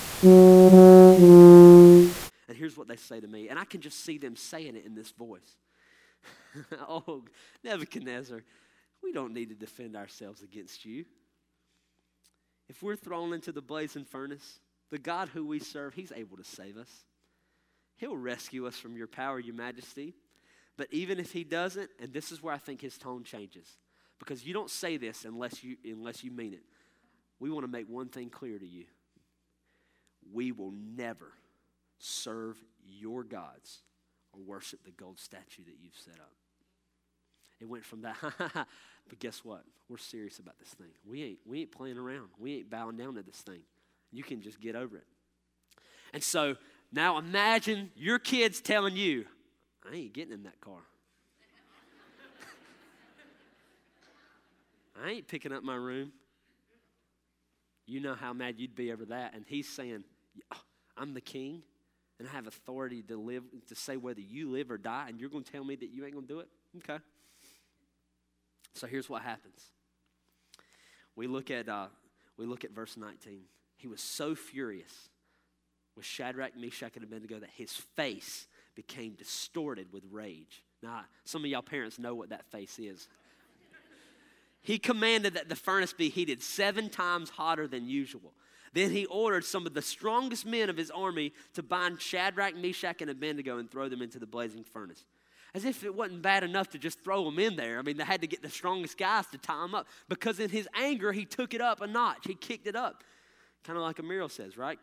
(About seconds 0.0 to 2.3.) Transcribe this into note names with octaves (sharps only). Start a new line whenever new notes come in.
F#3
F#3
F3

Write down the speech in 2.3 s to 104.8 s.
And here's what they say to me. And I can just see them saying it in this voice. oh, Nebuchadnezzar, we don't need to defend ourselves against you. If we're thrown into the blazing furnace, the God who we serve, he's able to save us. He'll rescue us from your power, your majesty. But even if he doesn't, and this is where I think his tone changes, because you don't say this unless you, unless you mean it. We want to make one thing clear to you we will never serve your gods or worship the gold statue that you've set up. It went from that, but guess what? We're serious about this thing. We ain't, we ain't playing around. We ain't bowing down to this thing. You can just get over it. And so now imagine your kids telling you, I ain't getting in that car. I ain't picking up my room. You know how mad you'd be over that. And he's saying, I'm the king and I have authority to live to say whether you live or die, and you're going to tell me that you ain't going to do it? Okay. So here's what happens. We look at uh, we look at verse 19. He was so furious with Shadrach, Meshach, and Abednego that his face became distorted with rage. Now, some of y'all parents know what that face is. he commanded that the furnace be heated seven times hotter than usual. Then he ordered some of the strongest men of his army to bind Shadrach, Meshach, and Abednego and throw them into the blazing furnace. As if it wasn't bad enough to just throw them in there. I mean, they had to get the strongest guys to tie them up because in his anger, he took it up a notch. He kicked it up. Kind of like Emeril says, right?